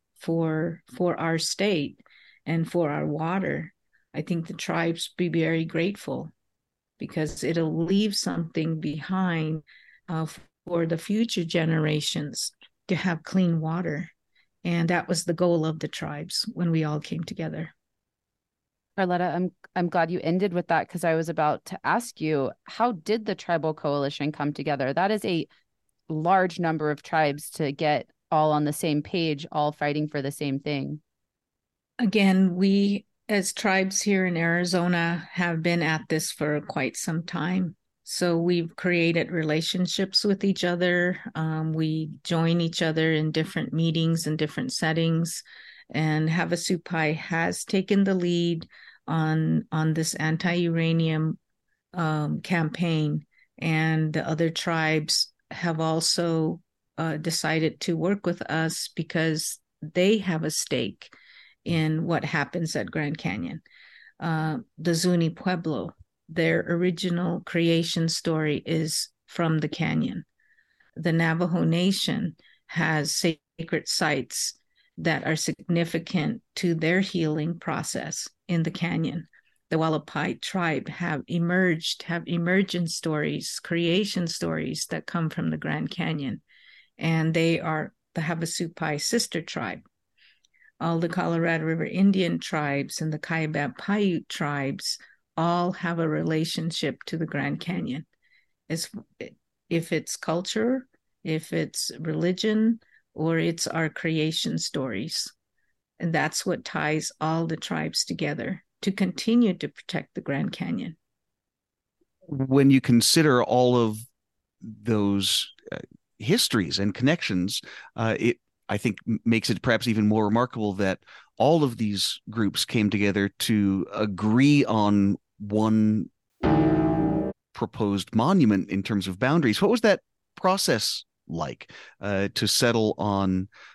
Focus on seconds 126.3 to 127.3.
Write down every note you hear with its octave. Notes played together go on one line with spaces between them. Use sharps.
A1 D2 A2 D3 D#4 E4 F#4
F#2 G3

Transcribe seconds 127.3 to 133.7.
proposed monument in terms of boundaries. What was that process like uh, to settle on